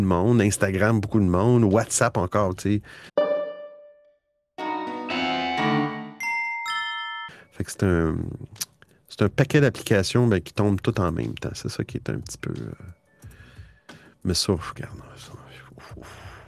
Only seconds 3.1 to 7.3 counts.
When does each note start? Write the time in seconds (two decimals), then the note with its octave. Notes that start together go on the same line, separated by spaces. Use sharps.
3.17 D5
4.58 G2 D#4 F#4
4.87 B3
5.10 C4 F4 E5 F#5
5.57 D3 D#3 A3 B5 C#6 A#6
6.20 A#5 C7
6.66 E6 A6 G7